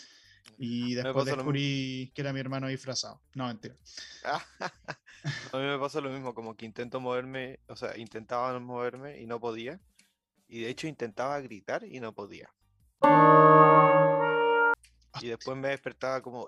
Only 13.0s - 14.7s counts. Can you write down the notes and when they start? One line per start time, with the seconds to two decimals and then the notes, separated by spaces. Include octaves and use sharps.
13.04 D#3 D4 C#5
14.17 A#4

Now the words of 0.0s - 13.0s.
Y después descubrí que era mi hermano disfrazado. No, mentira. a mí me pasó lo mismo, como que intento moverme, o sea, intentaba moverme y no podía. Y de hecho intentaba gritar y no podía.